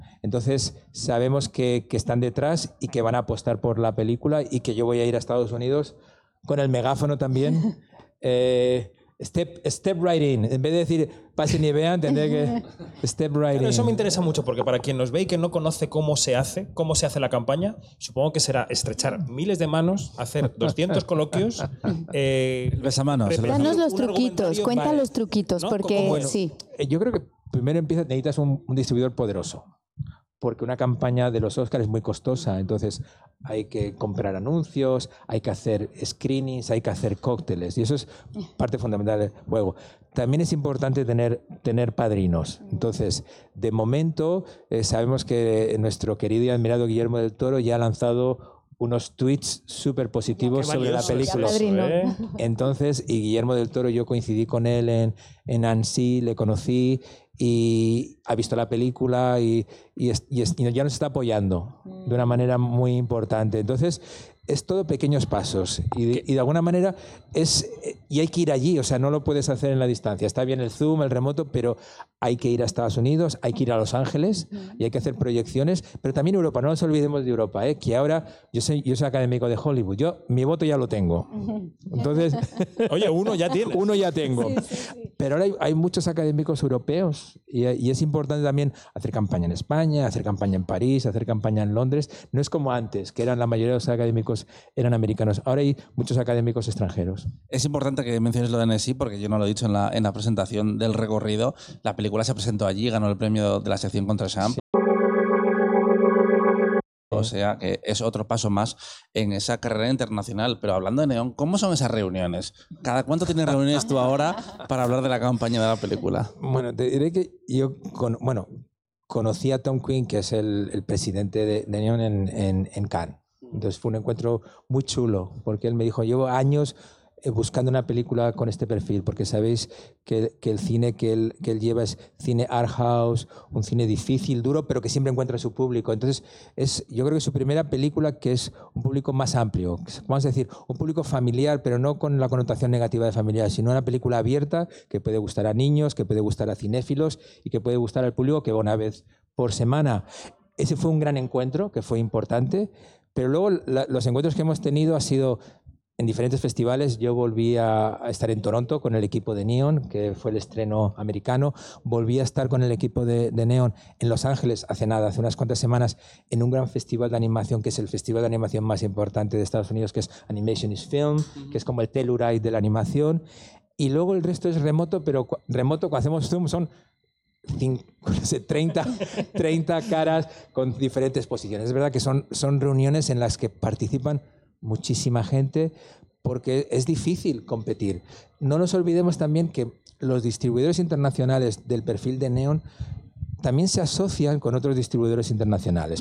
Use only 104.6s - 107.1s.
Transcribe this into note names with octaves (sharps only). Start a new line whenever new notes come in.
G3 A3 G4 G#4 B4 C#5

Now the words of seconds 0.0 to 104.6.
Entonces sabemos que, que están detrás y que van a apostar por la película y que yo voy a ir a Estados Unidos con el megáfono también. Eh, step, step right in. En vez de decir pasen y vean, tendré que step right Pero in. eso me interesa mucho porque para quien nos ve y que no conoce cómo se hace, cómo se hace la campaña, supongo que será estrechar miles de manos, hacer 200 coloquios. Eh, besamanos, preparar Danos los truquitos, cuenta vale. los truquitos, ¿No? porque Bueno, sí. Eh, Yo creo que primero empieza, necesitas un, un distribuidor poderoso, porque una campaña de los Oscars es muy costosa, entonces hay que comprar anuncios, hay que hacer screenings, hay que hacer cócteles, y eso es parte fundamental del juego. También es importante tener, tener padrinos. Entonces, de momento, eh, sabemos que nuestro querido y admirado Guillermo del Toro ya ha lanzado unos tweets súper positivos sobre la película. ¿eh? Entonces, y Guillermo del Toro, yo coincidí con él en, en Annecy, le conocí y ha visto la película y, y es- y es- y ya nos está apoyando de una manera muy importante. Entonces, es todo pequeños pasos y de, y de alguna manera es y hay que ir allí, o sea, no lo puedes hacer en la distancia. Está bien el Zoom, el remoto, pero hay que ir a Estados Unidos, hay que ir a Los Ángeles y hay que hacer proyecciones, pero también Europa, no nos olvidemos de Europa, ¿eh? que ahora yo soy yo soy académico de Hollywood, yo mi voto ya lo tengo. Entonces, Oye, uno ya tiene. uno ya tengo. Pero ahora hay, hay muchos académicos europeos y, y es importante también hacer campaña en España, hacer campaña en París, hacer campaña en Londres. No es como antes, que eran la mayoría de los académicos eran americanos. Ahora hay muchos académicos extranjeros. Es importante que menciones lo de NSI porque yo no lo he dicho en la, en la presentación del recorrido. La película se presentó allí, ganó el premio de la sección contra Champ, Sí.